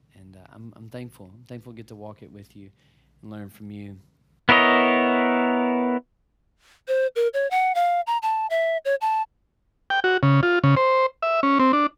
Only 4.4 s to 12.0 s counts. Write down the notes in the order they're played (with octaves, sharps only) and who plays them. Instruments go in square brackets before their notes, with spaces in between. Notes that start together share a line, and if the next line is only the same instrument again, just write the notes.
[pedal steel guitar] B3 E4 A#4 C#5 D#5
[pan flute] C5
A#4
C#5
F#5
F5
A#5
A5
E5
C#5
A5
[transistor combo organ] G5
F#4
C#3
F4
C#3
C5
E5
C#4
C4
D4